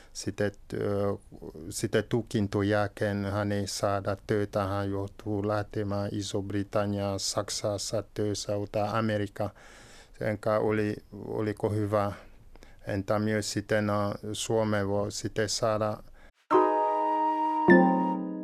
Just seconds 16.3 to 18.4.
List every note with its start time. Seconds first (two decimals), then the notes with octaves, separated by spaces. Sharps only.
16.51 D#4 F#4 G#4 B4 A#5 C6 E6
17.68 F#3 A3 C4 F4 A6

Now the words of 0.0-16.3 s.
sitten, sitten jälkeen hän ei saada töitä, hän joutuu lähtemään Iso-Britannia, Saksassa töissä, uutta Amerikka. Enkä oli, oliko hyvä, entä myös sitten Suomeen voi sitten saada